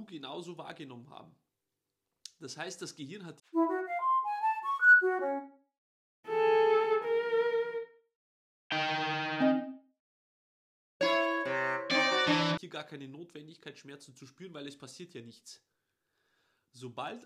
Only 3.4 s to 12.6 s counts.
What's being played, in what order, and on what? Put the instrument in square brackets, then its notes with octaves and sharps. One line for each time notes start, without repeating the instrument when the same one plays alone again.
[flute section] E4
F#4
F5
C6
G#5
A5
C#6
F#6
F#4
C#4
[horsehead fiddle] G#4 A4
A#4
[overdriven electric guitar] D#4 G5
[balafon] C4 D#5
[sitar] E4 C#5
C3
[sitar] C4 D#4 [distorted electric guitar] D5
[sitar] F#4
[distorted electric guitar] E3 [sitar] D4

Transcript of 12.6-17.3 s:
hier gar keine Notwendigkeit, Schmerzen zu spüren, weil es passiert ja nichts. Sobald